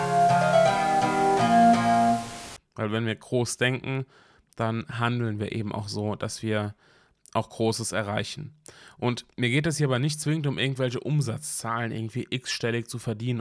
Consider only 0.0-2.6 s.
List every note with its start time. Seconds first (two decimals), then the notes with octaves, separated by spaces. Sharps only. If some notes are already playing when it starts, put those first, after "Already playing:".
Already playing: C#3 F3 F5
0.29 C#3 F3
0.41 D#5 F5
0.53 E5 F#5
0.65 D#3 G3 B3 G5
1.01 D#3 G3 B3
1.37 A#2 F3 A#3
1.73 A#2 F3 A#3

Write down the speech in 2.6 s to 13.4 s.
Weil wenn wir groß denken, dann handeln wir eben auch so, dass wir auch Großes erreichen. Und mir geht es hier aber nicht zwingend um irgendwelche Umsatzzahlen, irgendwie x-stellig zu verdienen